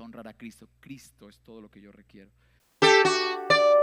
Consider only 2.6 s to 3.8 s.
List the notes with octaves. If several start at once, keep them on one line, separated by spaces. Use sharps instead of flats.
G4 A4
F#4
D5